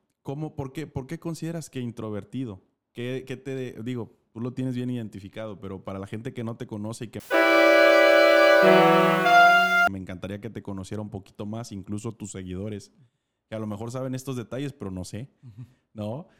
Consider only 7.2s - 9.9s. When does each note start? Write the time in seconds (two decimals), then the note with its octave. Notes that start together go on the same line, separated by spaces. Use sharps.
7.32 E4 G4 B4 C#5 D5
8.63 E3 F#3
9.25 F5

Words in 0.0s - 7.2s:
¿Cómo, por, qué, ¿Por qué consideras que introvertido? ¿Qué, qué te digo? Tú lo tienes bien identificado, pero para la gente que no te conoce y que